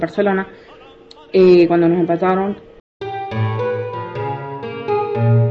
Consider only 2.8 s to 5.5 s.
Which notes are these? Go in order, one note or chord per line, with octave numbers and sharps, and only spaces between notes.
G4
A2
B4
F3
C#3
A#3
G#4
A#2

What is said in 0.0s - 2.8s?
Barcelona, eh, cuando nos empataron,